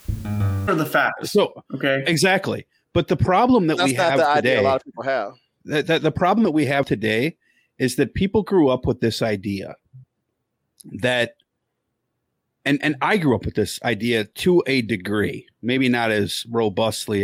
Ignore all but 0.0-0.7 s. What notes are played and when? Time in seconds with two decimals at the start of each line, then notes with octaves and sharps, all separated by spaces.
0.08 A2
0.25 G#2
0.40 G2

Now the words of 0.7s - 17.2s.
are the facts. So Okay. exactly. But the problem that That's we not have the idea today, a lot of people have. the, the, the problem that we have today is that people grew up with this idea that and and I grew up with this idea to a degree, maybe not as robustly